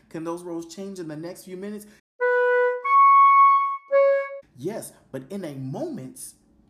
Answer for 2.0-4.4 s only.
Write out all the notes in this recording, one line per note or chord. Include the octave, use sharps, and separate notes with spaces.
B4
C#6
C#5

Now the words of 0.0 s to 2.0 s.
Can those roles change in the next few minutes?